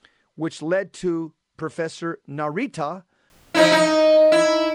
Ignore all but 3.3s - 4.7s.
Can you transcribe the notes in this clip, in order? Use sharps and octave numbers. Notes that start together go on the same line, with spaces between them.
F3 D#4 E4
D#4
E4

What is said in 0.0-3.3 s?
which led to Professor Narita